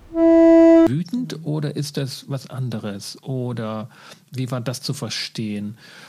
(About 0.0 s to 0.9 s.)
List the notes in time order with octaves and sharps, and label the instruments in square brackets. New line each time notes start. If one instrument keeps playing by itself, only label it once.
[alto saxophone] E4